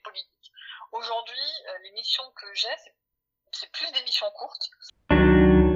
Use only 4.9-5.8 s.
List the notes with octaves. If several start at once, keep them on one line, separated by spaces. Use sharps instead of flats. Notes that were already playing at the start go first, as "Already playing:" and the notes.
C#2 D#3 F#3 D4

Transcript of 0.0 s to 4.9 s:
politique. Aujourd'hui, euh, les missions que j'ai, c'est plus des missions courtes.